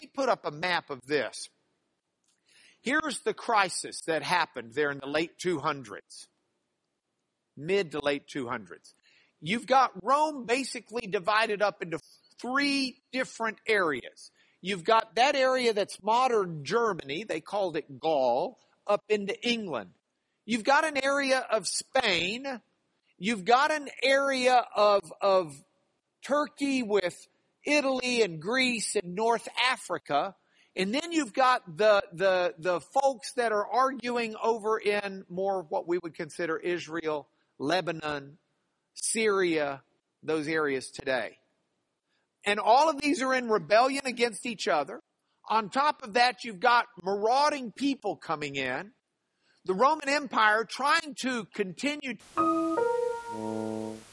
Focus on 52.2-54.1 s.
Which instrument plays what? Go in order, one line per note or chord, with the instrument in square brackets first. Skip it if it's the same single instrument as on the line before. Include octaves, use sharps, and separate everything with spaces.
[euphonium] E4 [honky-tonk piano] D#6
[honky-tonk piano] A#4 [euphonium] B4
[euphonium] A2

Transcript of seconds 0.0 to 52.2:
me put up a map of this. Here's the crisis that happened there in the late 200s. Mid to late 200s. You've got Rome basically divided up into three different areas. You've got that area that's modern Germany, they called it Gaul, up into England. You've got an area of Spain. You've got an area of, of Turkey with Italy and Greece and North Africa. And then you've got the, the, the folks that are arguing over in more what we would consider Israel, Lebanon, Syria, those areas today. And all of these are in rebellion against each other. On top of that, you've got marauding people coming in. The Roman Empire trying to continue